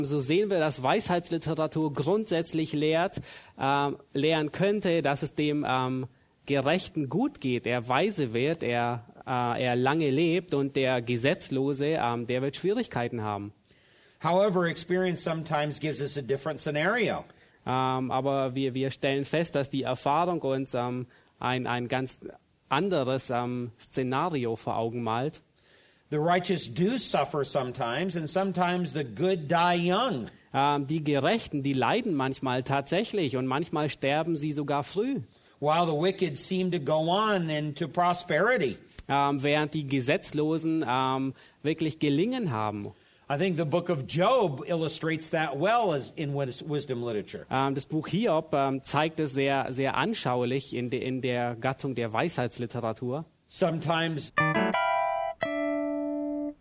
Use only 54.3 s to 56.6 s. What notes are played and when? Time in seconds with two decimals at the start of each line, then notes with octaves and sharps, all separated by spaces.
54.38 D#3 D5
54.55 F#3 G3 A3 E4
54.74 E5 F5 G5 B5 F6
55.43 D4 E5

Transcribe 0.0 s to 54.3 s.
so sehen wir, dass Weisheitsliteratur grundsätzlich lehrt, ähm, lehren könnte, dass es dem Gerechten gut geht. Er weise wird, er, äh, er lange lebt und der Gesetzlose, ähm, der wird Schwierigkeiten haben. However, experience sometimes gives us a different scenario. Ähm, aber wir, wir stellen fest, dass die Erfahrung uns ähm, ein, ein ganz anderes ähm, Szenario vor Augen malt. The righteous do suffer sometimes, and sometimes the good die young. Ähm, die Gerechten, die leiden manchmal tatsächlich und manchmal sterben sie sogar früh. While the wicked seem to go on into prosperity. ähm, während die Gesetzlosen ähm, wirklich gelingen haben. I think the book of Job illustrates that well as in wis- wisdom literature. Ähm, das Buch Hiob ähm, zeigt es sehr, sehr anschaulich in, de, in der Gattung der Weisheitsliteratur. Sometimes